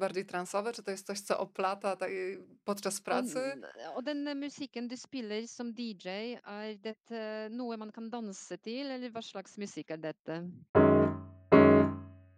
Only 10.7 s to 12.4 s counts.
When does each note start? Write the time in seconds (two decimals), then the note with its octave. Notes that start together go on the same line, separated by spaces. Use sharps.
10.75 F#2 D#3 G#3 C#4
11.52 F#2 D#3 G#3 C#4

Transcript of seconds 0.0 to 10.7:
bardziej transowe, czy to jest coś, co oplata podczas pracy. Og, den musikken du spiller som DJ, er dette noe man kan danse til, eller hva slags musikk er dette?